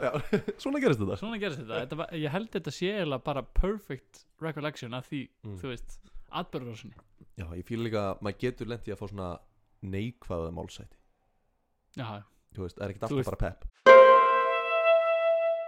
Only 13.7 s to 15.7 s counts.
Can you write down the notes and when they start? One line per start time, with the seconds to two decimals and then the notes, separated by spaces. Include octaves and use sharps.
13.86 A#4 C5 E5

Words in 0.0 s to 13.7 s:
Já, svona gerist þetta. Svona gerist þetta, þetta var, Ég held þetta sé eiginlega bara perfect recollection af því, Mm. þú veist atbyrðurásinni Já, ég fýl líka að maður getur lent í að fá svona neikvæða málsæti. Já, Þú veist, það er ekkert alltaf bara pepp.